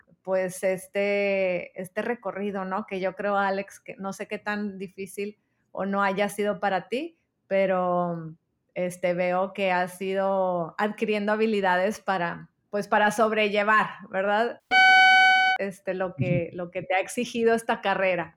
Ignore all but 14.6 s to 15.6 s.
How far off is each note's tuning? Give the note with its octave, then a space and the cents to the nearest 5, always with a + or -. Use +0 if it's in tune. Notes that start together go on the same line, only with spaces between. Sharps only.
F#5 +30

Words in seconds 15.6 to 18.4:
Este, lo que, lo que te ha exigido esta carrera.